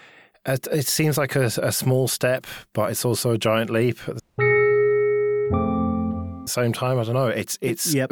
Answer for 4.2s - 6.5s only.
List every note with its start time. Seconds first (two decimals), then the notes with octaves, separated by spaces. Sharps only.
4.38 B2 G#4 E6 A#6 C#7
5.50 F2 A3 C4 D6